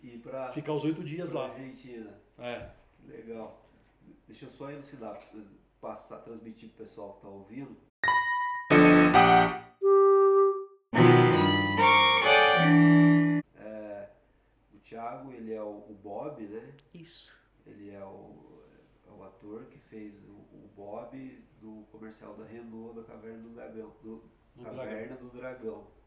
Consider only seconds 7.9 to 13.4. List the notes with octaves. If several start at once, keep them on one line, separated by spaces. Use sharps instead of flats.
B5 A#6
G1 D3 F3 D#5 C#7
A#1 G4 F#5 G5 D#6
G4
B2 D#3 F3 F#3 B3
G2 B5
A#4 C5 C#6 D6
G#4 A4 C#5 D5 F#5 G5
E3 D4